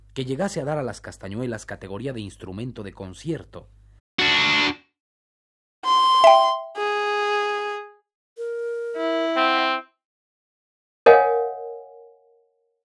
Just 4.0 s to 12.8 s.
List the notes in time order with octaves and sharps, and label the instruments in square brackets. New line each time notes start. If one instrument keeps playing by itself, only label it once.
[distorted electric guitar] D4 F#4
[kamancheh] C6
[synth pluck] E5 G5
[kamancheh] G#4
[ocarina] A#4
[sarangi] E4
[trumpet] C4 [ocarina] F#5
[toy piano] A#4 C#5 D#5 F5 F#5 G#5